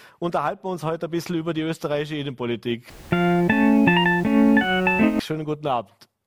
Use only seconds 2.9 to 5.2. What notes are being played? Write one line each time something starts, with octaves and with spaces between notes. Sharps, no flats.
F3 F5
A3 C#4 A5
F3 A5
A#5
A5
A3 C#4
A5
F#3 F#5
A5
A3 C4 D#4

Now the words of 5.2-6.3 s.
Schönen guten Abend.